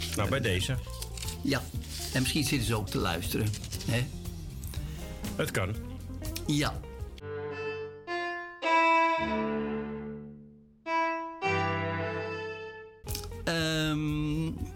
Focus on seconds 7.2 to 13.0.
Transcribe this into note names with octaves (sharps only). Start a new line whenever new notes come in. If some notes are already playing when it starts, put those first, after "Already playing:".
Already playing: G2 D3
A4
F4
E4
D2 D3
E4
G2 E3 G4
A4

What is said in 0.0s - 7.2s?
Nou, bij deze. Ja, en misschien zitten ze ook te luisteren, hè? Het kan. Ja.